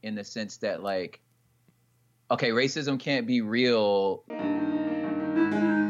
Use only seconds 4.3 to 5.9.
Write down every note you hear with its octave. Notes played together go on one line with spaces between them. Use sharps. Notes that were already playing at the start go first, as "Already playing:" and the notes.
Already playing: A#3 D#4
G2
D#3
D#4
A#3
G2
D#3
G#2 E4
G#3
E4
D#4